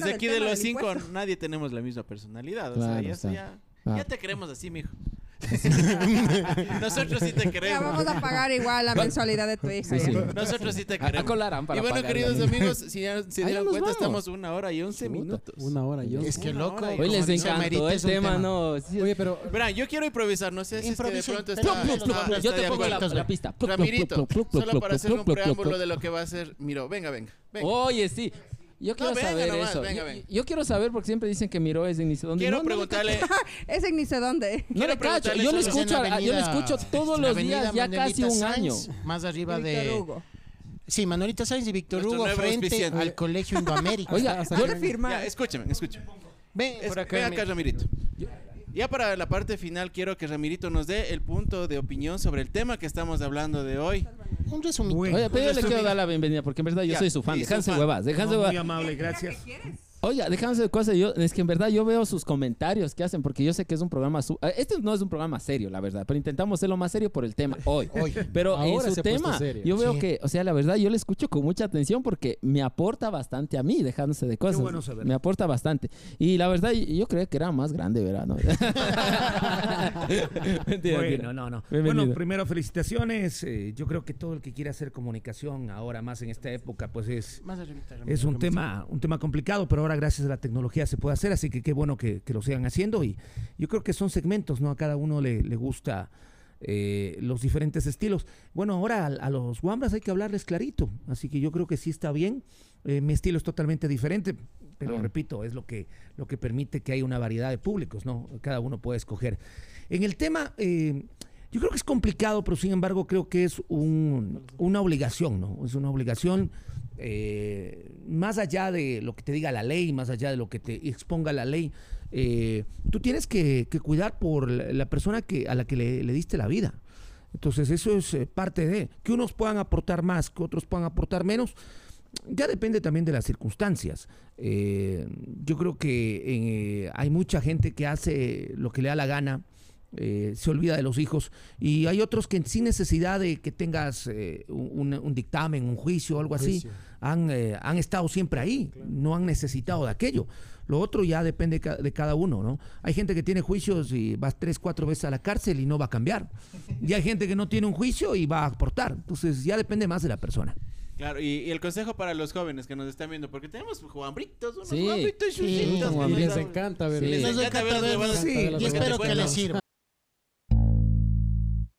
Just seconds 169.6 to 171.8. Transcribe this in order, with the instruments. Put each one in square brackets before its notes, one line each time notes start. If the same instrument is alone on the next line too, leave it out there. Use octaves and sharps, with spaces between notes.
[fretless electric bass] A1